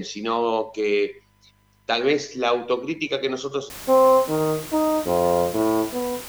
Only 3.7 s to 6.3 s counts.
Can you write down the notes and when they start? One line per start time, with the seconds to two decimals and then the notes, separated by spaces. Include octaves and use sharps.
3.88 C4
4.29 D#3
4.72 D#4
5.06 F2
5.54 A2
5.93 B3